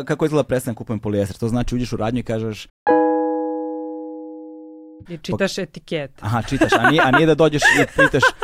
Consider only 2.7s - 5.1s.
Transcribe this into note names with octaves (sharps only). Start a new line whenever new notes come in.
D#4 B4 G#5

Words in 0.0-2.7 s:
ka- kako izgleda prestanem kupujem polijester? To znači uđeš u radnju i kažeš...